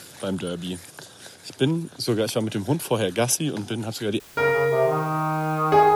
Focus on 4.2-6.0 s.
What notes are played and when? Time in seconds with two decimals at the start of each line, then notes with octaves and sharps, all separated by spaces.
4.37 C#3 A#4
4.53 C#3
4.71 C3
4.87 D#3
5.72 G#4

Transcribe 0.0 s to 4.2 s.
beim Derby. Ich bin sogar, ich war mit dem Hund vorher Gassi und bin, habe sogar die